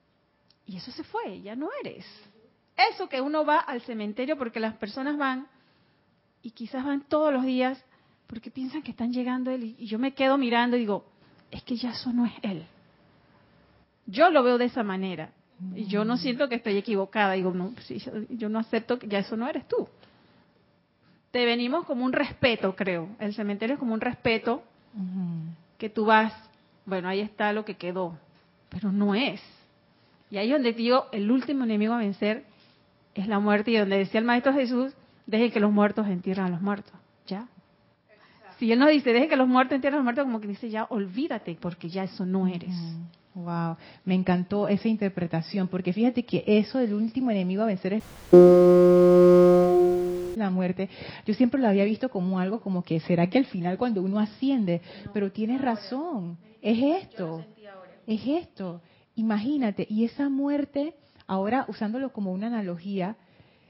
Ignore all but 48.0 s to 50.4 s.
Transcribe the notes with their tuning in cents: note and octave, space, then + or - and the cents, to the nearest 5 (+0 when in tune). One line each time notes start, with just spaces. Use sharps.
F3 +35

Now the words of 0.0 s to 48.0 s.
Y eso se fue, ya no eres. Eso que uno va al cementerio porque las personas van y quizás van todos los días porque piensan que están llegando él y yo me quedo mirando y digo, es que ya eso no es él. Yo lo veo de esa manera y yo no siento que estoy equivocada. Digo, no, yo no acepto que ya eso no eres tú. Te venimos como un respeto, creo. El cementerio es como un respeto que tú vas, bueno, ahí está lo que quedó, pero no es. Y ahí es donde digo, el último enemigo a vencer es la muerte y donde decía el Maestro Jesús, deje que los muertos entierren a los muertos, ¿ya? Si Él nos dice, deje que los muertos entierren a los muertos, como que dice, ya olvídate, porque ya eso no eres. Wow, me encantó esa interpretación, porque fíjate que eso del último enemigo a vencer es